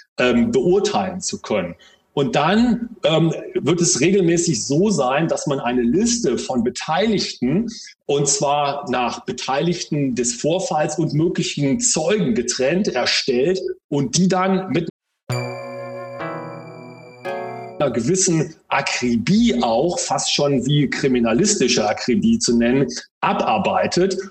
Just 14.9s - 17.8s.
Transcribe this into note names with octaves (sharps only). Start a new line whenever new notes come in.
B2 F4 C#5 D7
D#3 E3 E4
F#3 A3 G#4 F5 G5 G#5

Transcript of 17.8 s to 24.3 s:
einer gewissen Akribie auch, fast schon wie kriminalistische Akribie zu nennen, abarbeitet.